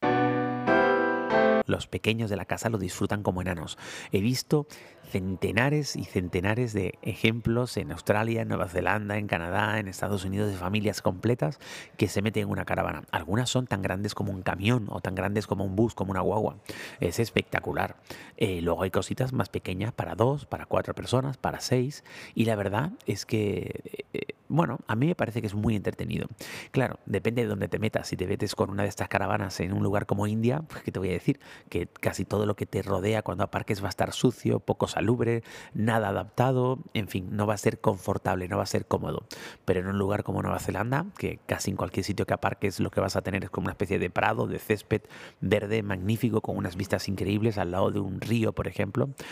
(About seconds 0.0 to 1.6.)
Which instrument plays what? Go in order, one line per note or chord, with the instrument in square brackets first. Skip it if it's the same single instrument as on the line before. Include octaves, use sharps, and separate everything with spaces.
[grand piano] B2 B3 D4
G3 B3 E4 G4 C5
A3 C4 G4